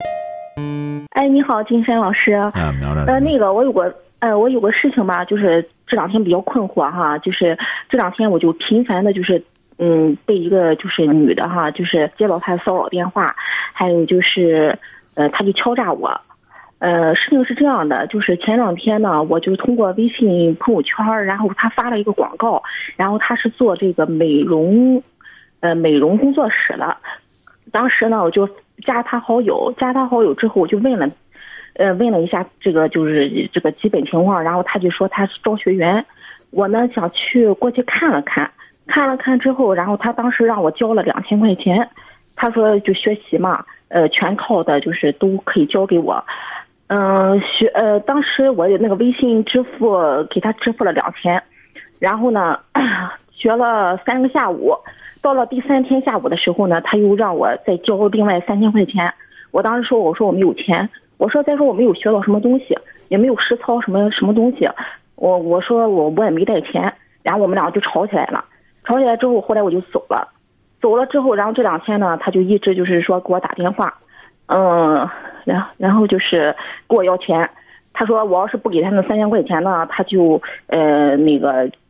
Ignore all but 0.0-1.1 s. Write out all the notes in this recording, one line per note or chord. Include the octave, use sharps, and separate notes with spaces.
D#5 F5
D3